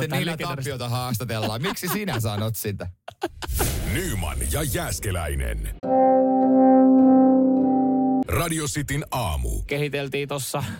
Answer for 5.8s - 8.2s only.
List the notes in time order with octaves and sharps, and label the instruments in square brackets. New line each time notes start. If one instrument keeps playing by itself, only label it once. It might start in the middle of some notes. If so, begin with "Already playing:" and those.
[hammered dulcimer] C3 G3 C4
C3 G3 C4
G2 D3 G3
G2 D3 G3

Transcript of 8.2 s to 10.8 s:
Radio Cityn aamu. Kehiteltiin tuossa